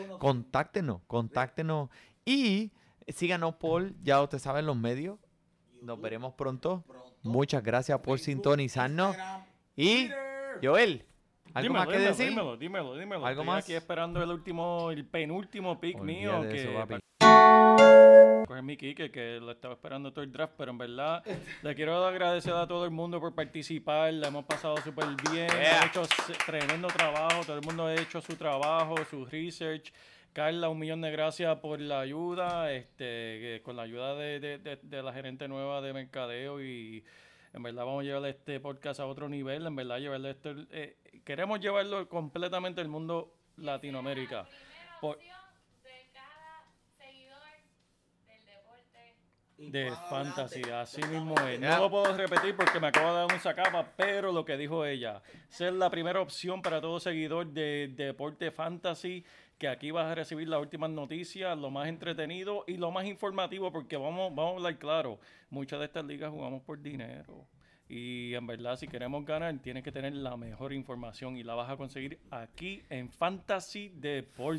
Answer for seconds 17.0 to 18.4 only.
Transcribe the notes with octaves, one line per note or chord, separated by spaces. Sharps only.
A3 F#4
C#5 F5